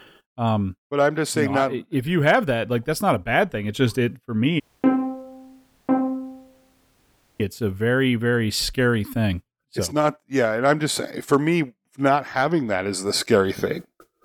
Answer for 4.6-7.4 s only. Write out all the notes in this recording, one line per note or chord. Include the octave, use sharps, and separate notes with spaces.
C4
C4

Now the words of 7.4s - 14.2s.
It's a very very scary thing. So, It's not, yeah. And I'm just saying, for me, not having that is the scary thing.